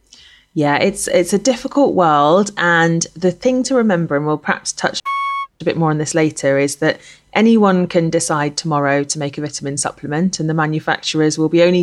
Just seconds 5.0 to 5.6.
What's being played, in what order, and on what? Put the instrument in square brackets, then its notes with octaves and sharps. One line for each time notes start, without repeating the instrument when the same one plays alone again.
[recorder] C#6